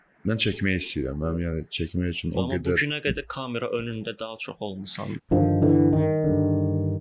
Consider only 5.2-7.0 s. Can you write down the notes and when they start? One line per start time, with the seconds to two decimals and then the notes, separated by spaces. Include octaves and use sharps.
5.31 G2 D3 D#3 F3
5.62 D3 E3
5.93 D#3
6.24 G2 D3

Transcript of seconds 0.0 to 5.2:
Mən çəkmək istəyirəm. Mənim yəni çəkmək üçün o Amma bu qədər günə qədər kamera önündə daha çox olmusan.